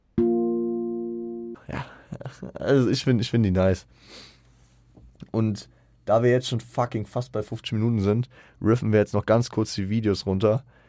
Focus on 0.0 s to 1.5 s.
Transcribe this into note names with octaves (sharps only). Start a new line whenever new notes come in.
A#3 F4